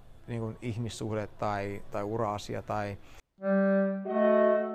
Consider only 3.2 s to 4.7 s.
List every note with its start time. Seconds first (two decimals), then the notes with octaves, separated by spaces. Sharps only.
3.41 G3
4.05 A3 F#4 D#5